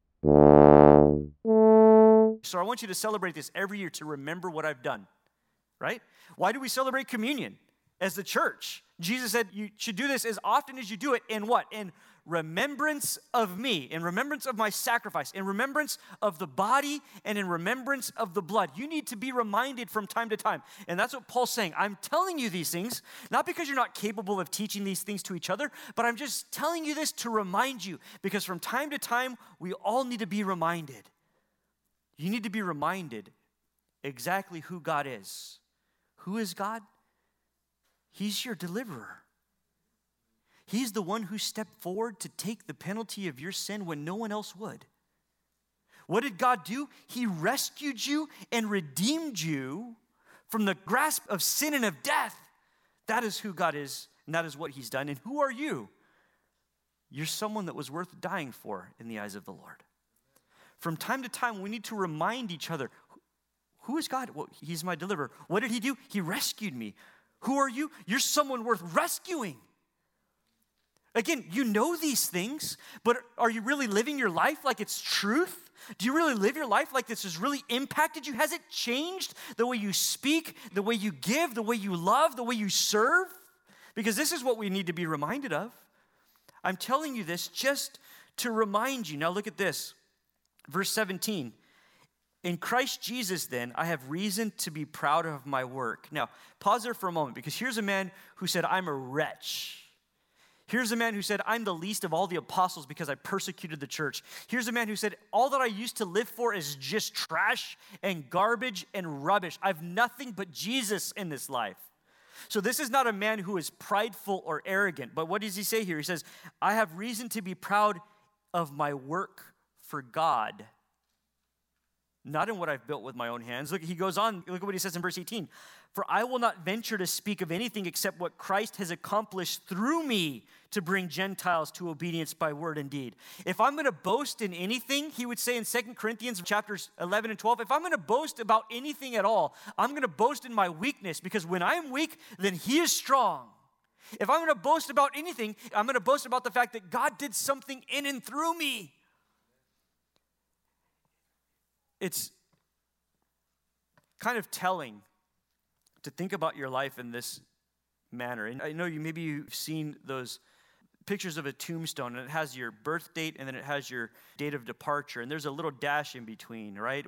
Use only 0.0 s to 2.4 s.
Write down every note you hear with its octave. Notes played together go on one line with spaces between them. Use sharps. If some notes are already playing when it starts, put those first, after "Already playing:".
D2
A3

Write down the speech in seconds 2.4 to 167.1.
So I want you to celebrate this every year to remember what I've done. Right? Why do we celebrate communion as the church? Jesus said you should do this as often as you do it in what? In remembrance of me, in remembrance of my sacrifice, in remembrance of the body, and in remembrance of the blood. You need to be reminded from time to time. And that's what Paul's saying. I'm telling you these things, not because you're not capable of teaching these things to each other, but I'm just telling you this to remind you, because from time to time, we all need to be reminded. You need to be reminded exactly who God is. Who is God? He's your deliverer. He's the one who stepped forward to take the penalty of your sin when no one else would. What did God do? He rescued you and redeemed you from the grasp of sin and of death. That is who God is, and that is what He's done. And who are you? You're someone that was worth dying for in the eyes of the Lord. From time to time, we need to remind each other who is God? Well, he's my deliverer. What did He do? He rescued me. Who are you? You're someone worth rescuing. Again, you know these things, but are you really living your life like it's truth? Do you really live your life like this has really impacted you? Has it changed the way you speak, the way you give, the way you love, the way you serve? Because this is what we need to be reminded of. I'm telling you this just to remind you. Now, look at this. Verse 17. In Christ Jesus, then, I have reason to be proud of my work. Now, pause there for a moment because here's a man who said, I'm a wretch. Here's a man who said, I'm the least of all the apostles because I persecuted the church. Here's a man who said, All that I used to live for is just trash and garbage and rubbish. I've nothing but Jesus in this life. So, this is not a man who is prideful or arrogant, but what does he say here? He says, I have reason to be proud of my work for God not in what I've built with my own hands. Look, he goes on, look at what he says in verse 18. For I will not venture to speak of anything except what Christ has accomplished through me to bring Gentiles to obedience by word and deed. If I'm going to boast in anything, he would say in Second Corinthians chapters 11 and 12, if I'm going to boast about anything at all, I'm going to boast in my weakness because when I'm weak, then he is strong. If I'm going to boast about anything, I'm going to boast about the fact that God did something in and through me. It's kind of telling to think about your life in this manner. And I know you maybe you've seen those pictures of a tombstone and it has your birth date and then it has your date of departure and there's a little dash in between, right?